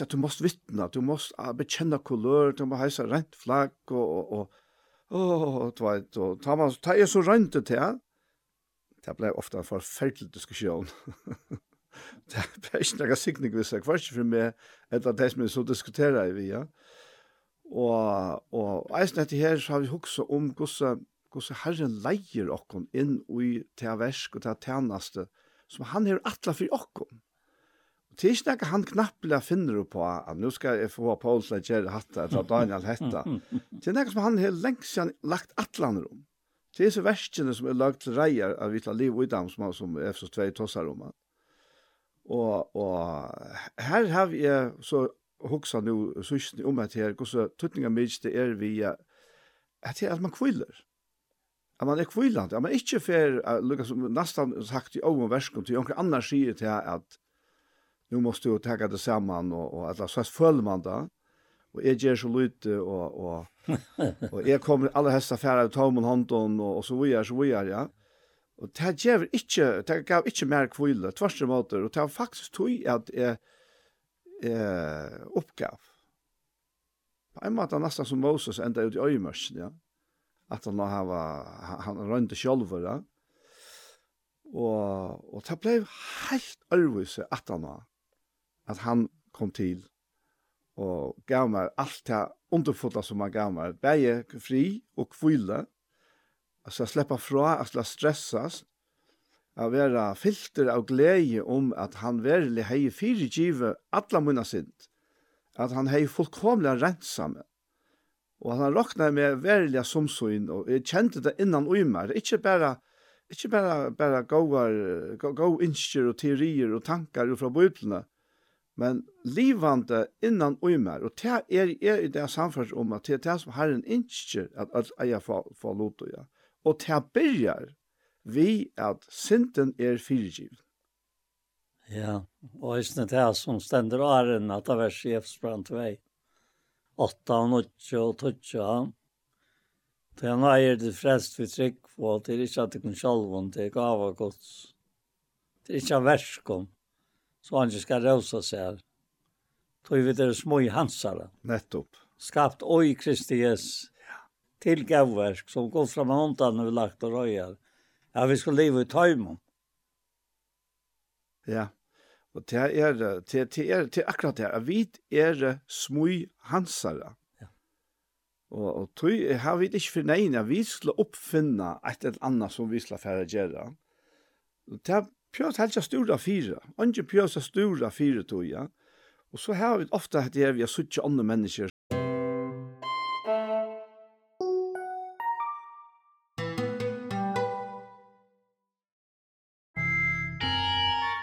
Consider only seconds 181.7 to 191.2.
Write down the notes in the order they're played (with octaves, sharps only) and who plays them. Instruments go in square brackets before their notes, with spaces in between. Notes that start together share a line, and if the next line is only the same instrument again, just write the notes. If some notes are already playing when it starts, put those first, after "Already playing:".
[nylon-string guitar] C3 [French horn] B4
[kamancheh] C6
A3 E5
[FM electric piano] F#4
F#5
A#5
D6
[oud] E3
B3
B3
G3
B4
[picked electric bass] F#1 C3 E3 [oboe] E4 [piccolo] C7
[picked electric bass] E1 F#2 C4 [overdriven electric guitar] A#4 [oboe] G#5 [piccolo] F#7
[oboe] C#6 [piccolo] A6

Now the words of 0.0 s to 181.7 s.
at du måst vittna, du måst bekjenne kulør, du må heise rent flagg, og, og, og, og, og, og, og, og, og, og, og, og, og, og, og, det ble ofte en forferdelig diskusjon. det ble ikke noen sikning hvis jeg kvarst for meg, etter det som jeg så diskuterer vi, ja. Og, og eisen etter her så har vi hukset om hvordan, hvordan Herren leier okken inn i til versk og til tjeneste som han er atla for okken. Det er ikke noe han knappelig finner på at nå skal jeg få Paul til å gjøre hatt eller Daniel hetta. Det er noe som han har lengst siden lagt atlaner om. Det er så verskene som er lagt til reier av vitla liv og idam som, som Efsos 2 tossar om. Og, og her har vi så hoksa nu sysni om at her, hvordan tøtninga mykje det er via at, her, at man kvillar. At man er kvillant. At man ikke fer, lukka som nesten sagt i ågen verskom til jonker annars sier til at nu måst du tagga det saman og, og at la slags følger man da. Og jeg gjør så lite og, og og jeg kommer alle hesta færa av tom og hånden og, og så videre, så videre, ja. Og det gav ikke, det gav ikke mer kvile, tvers og måter, og det var faktisk tog at jeg, eh, oppgav. På en måte nesten som Moses enda ut i øyemørsen, ja. At han, hava, han rønte sjolver, ja. Og, og det ble helt ærvise at han var, at han kom til og gav meg alt det underfulla som han gav meg, bæge fri og kvile, altså jeg slipper fra, altså jeg stressas, jeg vera filter av glede om at han virkelig hei fire give alla munna sint, at han hei fullkomlig rensa og at han råkna meg virkelig som og jeg kjente det innan ui mer. ikke bare Ikke bare, bare gåar, gå, gå innskjer og teorier og tankar fra bøyplene, men livande innan uimer, og det er, er i det samfunnet om at det er det som har en innskjer at alt eier for lot og ja. Og det byrjar vi at synden er fyrirgivet. Ja, og i det er som stender åren at det var sjefsbrant vei. Åtta og nødtje og tøtje ja. Det er eier det frest vi trygg på, det er ikke at det kan sjalvån, det er gav gods. Det er ikke av verskom så han ikke skal røse seg. Tog vi det små i hansare. Nettopp. Skapt oi Kristi Jesus til gavverk som går fram av når vi lagt og røyer. Ja, vi skal leve i tøymon. Ja, og det er, det, det er, det er akkurat det. Vi er små hansare. Og, og tog, har vi ikke fornøyne, vi skulle oppfinne et eller annet som vi skulle fære gjøre. Og det er Pjøs helt ikke helst stora fyra. Andre pjøs er stora fyra tog, ja. Og så har vi ofte hatt her, vi har suttje andre mennesker